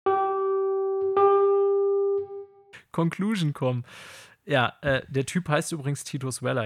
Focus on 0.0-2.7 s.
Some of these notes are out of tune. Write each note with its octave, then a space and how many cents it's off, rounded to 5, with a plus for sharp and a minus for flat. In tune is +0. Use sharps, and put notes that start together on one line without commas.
G4 -20
G4 +25